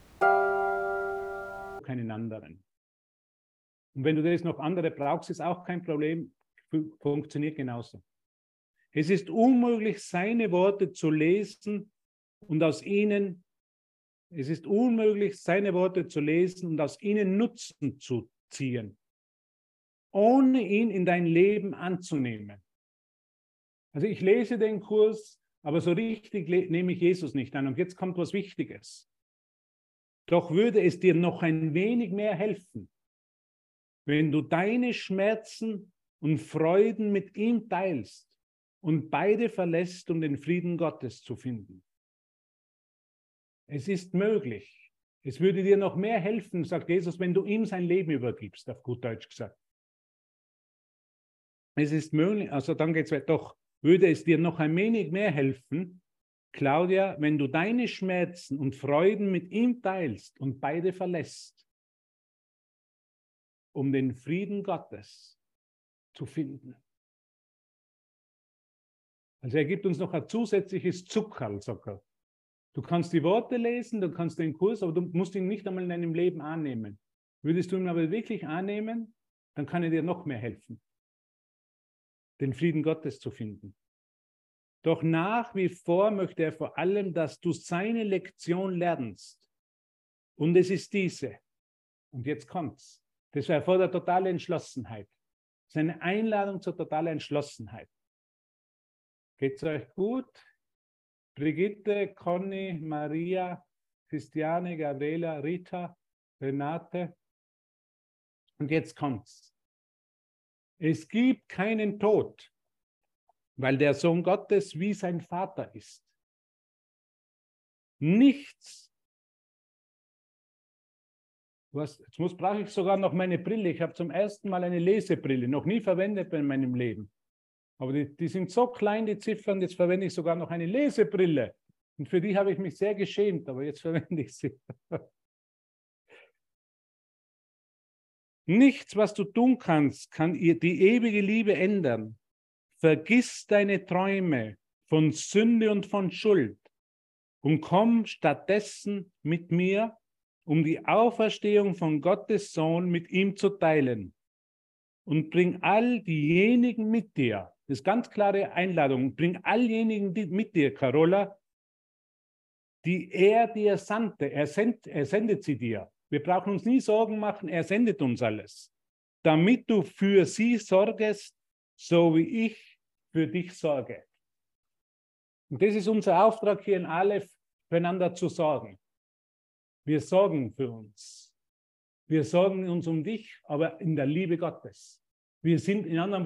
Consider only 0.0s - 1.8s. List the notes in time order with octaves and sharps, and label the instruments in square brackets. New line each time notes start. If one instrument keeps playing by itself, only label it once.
[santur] G3 G4 E5 F5